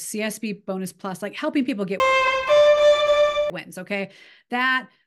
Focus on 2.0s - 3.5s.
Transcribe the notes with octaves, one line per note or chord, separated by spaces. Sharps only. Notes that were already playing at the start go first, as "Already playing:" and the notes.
Already playing: C5
D5
D5
D5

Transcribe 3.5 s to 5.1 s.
wins. Okay. That,